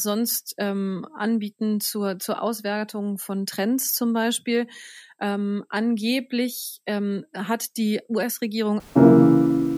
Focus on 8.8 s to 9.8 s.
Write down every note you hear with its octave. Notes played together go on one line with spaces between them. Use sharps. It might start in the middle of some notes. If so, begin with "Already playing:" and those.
C#3 E3 A#3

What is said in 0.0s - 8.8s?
sonst ähm, anbieten zur, zur Auswertung von Trends zum Beispiel. Ähm, angeblich ähm, hat die US-Regierung